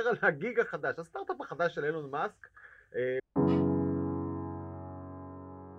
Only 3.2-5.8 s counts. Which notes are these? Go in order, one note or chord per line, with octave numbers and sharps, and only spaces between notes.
F#2 C#3 E3 B3